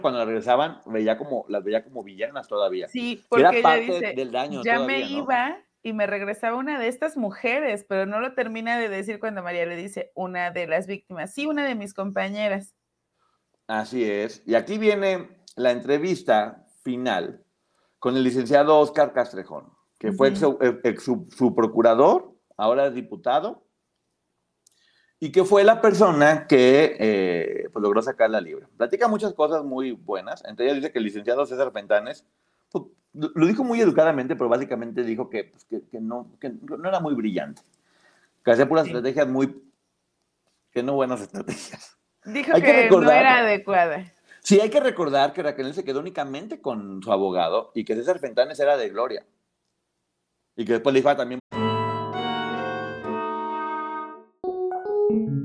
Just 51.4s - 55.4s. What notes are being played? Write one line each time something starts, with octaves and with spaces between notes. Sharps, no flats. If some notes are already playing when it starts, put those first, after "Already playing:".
D#2 A2 A4 E5 B5
A#3 F#4 F#5
C5
A3 D#4 F#4
F#4
F#5
G#4
A3
C#3